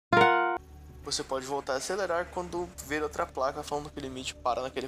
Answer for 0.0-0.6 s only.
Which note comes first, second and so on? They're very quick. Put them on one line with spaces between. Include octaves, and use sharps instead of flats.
F4 A#4 F#5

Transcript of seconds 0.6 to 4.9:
Você pode voltar a acelerar quando ver outra placa falando que o limite para naquele